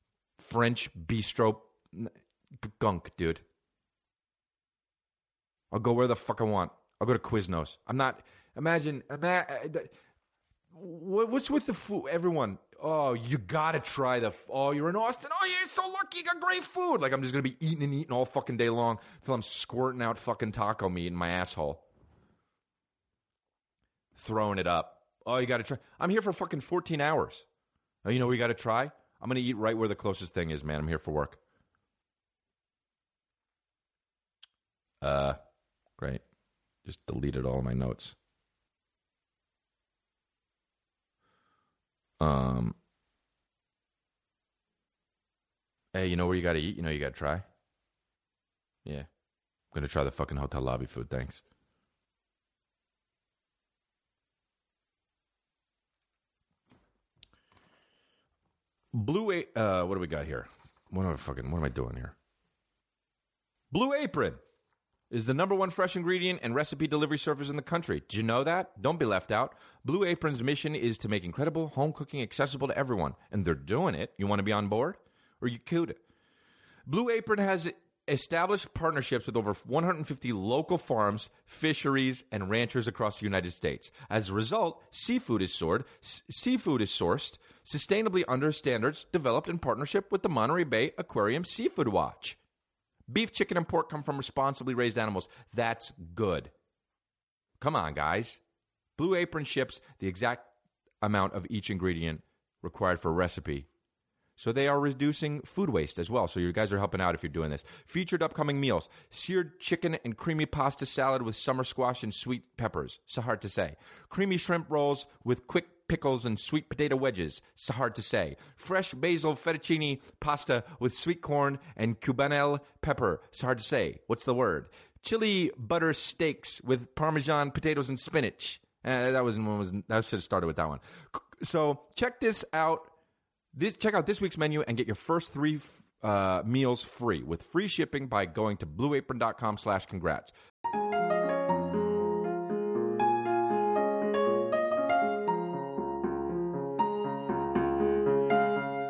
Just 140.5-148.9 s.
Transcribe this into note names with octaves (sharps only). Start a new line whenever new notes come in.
A#5
G#3 G#5
F5
F3
D#5
C#4
C#5
F2 A#5
G#3
F3
F4
G#3
A#2
A#2 G#5
F4
G#3
C#4 D#5
G#3
C#5
A#2
A#2 D#5
D#5
C#4
F5
G#3
F3 A#5
C#3
C#2
C#2
F3
C#3
G#3 A#5
C#3
C#2
C#2
G#3
C#3
G#3 F5
C#3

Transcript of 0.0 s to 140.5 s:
French bistro gunk, dude. I'll go where the fuck I want. I'll go to Quiznos. I'm not. Imagine, imagine uh, what's with the food? Everyone, oh, you gotta try the. Oh, you're in Austin. Oh, you're so lucky. You got great food. Like I'm just gonna be eating and eating all fucking day long until I'm squirting out fucking taco meat in my asshole, throwing it up. Oh, you gotta try. I'm here for fucking 14 hours. Oh, you know you gotta try? I'm gonna eat right where the closest thing is, man. I'm here for work. Uh, great. Just deleted all my notes. Um, hey, you know where you got to eat? You know you got to try? Yeah. I'm going to try the fucking hotel lobby food. Thanks. Blue A- uh what do we got here? What am I fucking what am I doing here? Blue Apron is the number one fresh ingredient and recipe delivery service in the country. Did you know that? Don't be left out. Blue Apron's mission is to make incredible home cooking accessible to everyone, and they're doing it. You want to be on board? Or you could. Blue Apron has established partnerships with over 150 local farms, fisheries, and ranchers across the United States. As a result, seafood is soared, seafood is sourced sustainably under standards developed in partnership with the Monterey Bay Aquarium Seafood Watch. Beef, chicken, and pork come from responsibly raised animals. That's good. Come on, guys. Blue Apron ships the exact amount of each ingredient required for a recipe. So they are reducing food waste as well. So you guys are helping out if you're doing this. Featured upcoming meals seared chicken and creamy pasta salad with summer squash and sweet peppers. So hard to say. Creamy shrimp rolls with quick pickles and sweet potato wedges. It's hard to say. Fresh basil fettuccine pasta with sweet corn and cubanelle pepper. It's hard to say. What's the word? Chili butter steaks with parmesan potatoes and spinach. Uh, that was one was that should have started with that one. So check this out. This check out this week's menu and get your first three uh, meals free with free shipping by going to blueapron.com/congrats.